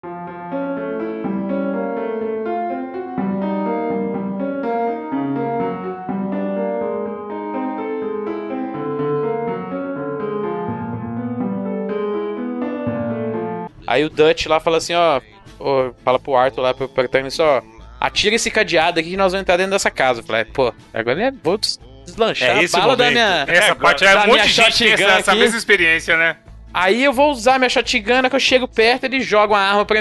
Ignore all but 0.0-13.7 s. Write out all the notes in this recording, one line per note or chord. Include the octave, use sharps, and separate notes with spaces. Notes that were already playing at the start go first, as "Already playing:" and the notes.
F3
F3
C#4
A3
E4
G3
C#4
A#3
A3
A3
F4
C4
F#4
G3
D#4
A#3
G3
G3
C#4
A#3
D#4
C#3
A#3
F#3
F#4
G3
D4
A#3
G#3
G#3
D#4
C4
A4
G#3
E4
C4
D3
D3
A#3
F#3
C#4
D3
G#3
F3
A#2
A#2
B3
G3
A4
G#3
E4
B3
D4
A#2
A3
F3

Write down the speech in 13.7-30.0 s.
Aí o Dutch lá fala assim, ó, ó, fala pro Arthur lá, pro protagonista, ó, atira esse cadeado aqui que nós vamos entrar dentro dessa casa. Eu falei, pô, agora eu vou des- deslanchar É a o bala da minha... Essa parte é um monte minha de gente essa, mesma experiência, né? Aí eu vou usar minha shotgun, que eu chego perto, ele joga uma arma pra